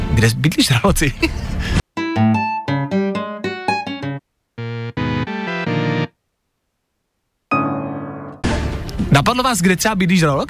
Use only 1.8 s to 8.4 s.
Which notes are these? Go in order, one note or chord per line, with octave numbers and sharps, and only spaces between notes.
E4
A2
A5
C#3
G3
G#3
F#4
G#5
C#4
C#3
A#2
D#2 G#2 B2 B3
G3 A3
F3 G4 B4 E5
A#2 D3 D#3 F3 A#3
G1 A2 D3 C#4 D#6 D#7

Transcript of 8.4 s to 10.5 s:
Napadlo vás, kde třeba bydlí žralok?